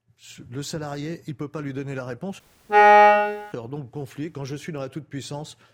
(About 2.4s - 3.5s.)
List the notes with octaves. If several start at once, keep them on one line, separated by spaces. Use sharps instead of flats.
G#3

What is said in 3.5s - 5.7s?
Alors donc, conflit, quand je suis dans la toute-puissance,